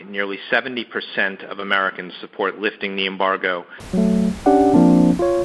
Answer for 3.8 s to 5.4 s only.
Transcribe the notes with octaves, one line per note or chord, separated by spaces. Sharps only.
F#3 A3
C#4 D4 G4 D5 F#5
F3 A#3 C4 D4
F4 C#5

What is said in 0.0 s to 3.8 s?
Nearly 70% of Americans support lifting the embargo.